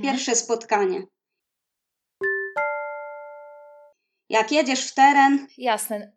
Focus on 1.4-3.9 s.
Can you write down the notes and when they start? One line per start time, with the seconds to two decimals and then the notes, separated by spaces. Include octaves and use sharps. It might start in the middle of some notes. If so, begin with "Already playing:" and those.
2.21 G4 A6
2.56 D5 A5 F6 C7